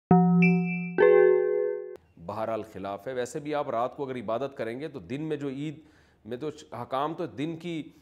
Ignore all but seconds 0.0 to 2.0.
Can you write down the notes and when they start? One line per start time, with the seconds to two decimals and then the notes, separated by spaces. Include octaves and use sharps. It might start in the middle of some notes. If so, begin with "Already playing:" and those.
0.11 F3
0.42 D7 E7
0.98 F#4 G#4 B4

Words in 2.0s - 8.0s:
بہرحال خلاف ہے ویسے بھی آپ رات کو اگر عبادت کریں گے تو دن میں جو عید میں تو حکام تو دن کی